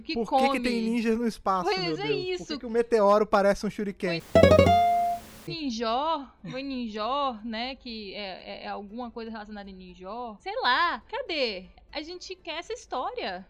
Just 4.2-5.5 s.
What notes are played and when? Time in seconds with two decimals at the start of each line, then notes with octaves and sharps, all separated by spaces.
4.35 E5
4.43 C#5
4.51 D#5
4.59 C#5
4.66 F5